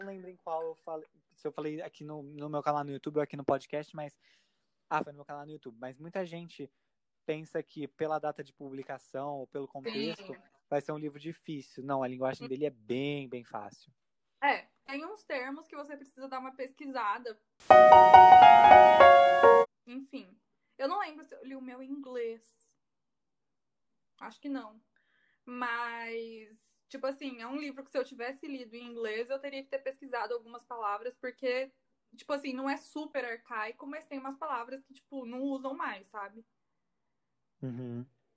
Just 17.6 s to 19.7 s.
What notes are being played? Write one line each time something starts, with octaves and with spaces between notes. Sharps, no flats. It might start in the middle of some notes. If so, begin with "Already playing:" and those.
D#5 F#5
F#5 A#5
F#5 A#5
F#5
F5 G#5
G#5
D#5 F#5
C#5 F5
A#4 C#5